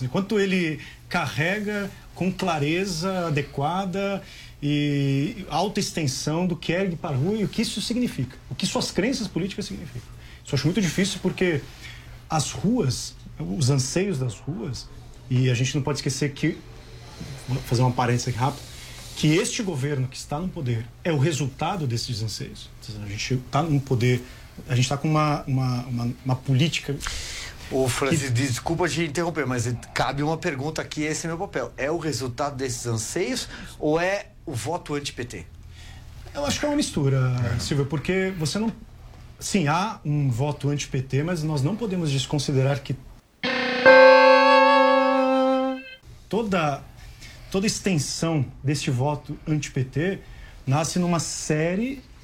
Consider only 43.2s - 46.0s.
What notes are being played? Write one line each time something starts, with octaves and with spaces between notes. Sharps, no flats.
B3 C5
C4 C5 C#5 F5 A5